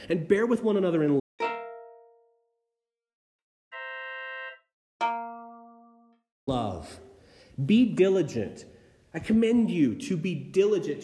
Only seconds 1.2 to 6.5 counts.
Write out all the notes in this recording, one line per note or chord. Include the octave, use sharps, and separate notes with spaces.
A#4 E5 F5
C5 E5 A#5
A#3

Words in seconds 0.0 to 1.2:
And bear with one another in